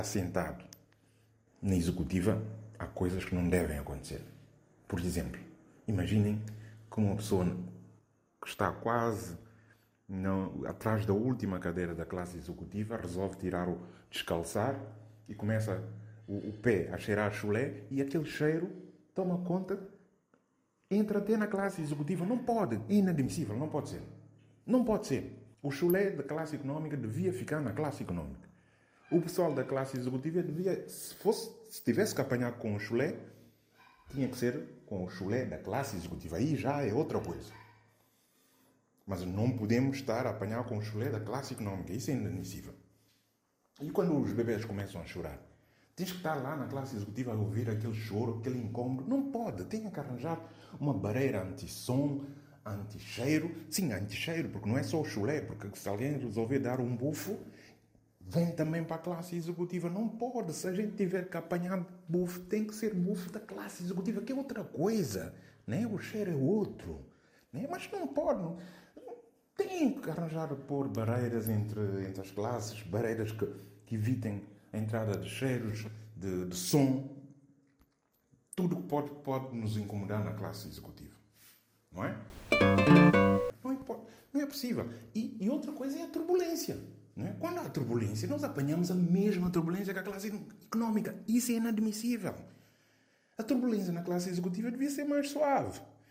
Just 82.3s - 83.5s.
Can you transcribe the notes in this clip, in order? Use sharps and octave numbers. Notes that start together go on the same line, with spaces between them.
D5
G2 B4 C#5
C5 D5
D3 F3
C5 D5
G2 B4 C#5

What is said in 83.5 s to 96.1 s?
Não é, não é possível. E, e outra coisa é a turbulência. Não é? Quando há turbulência, nós apanhamos a mesma turbulência que a classe econômica. Isso é inadmissível. A turbulência na classe executiva devia ser mais suave.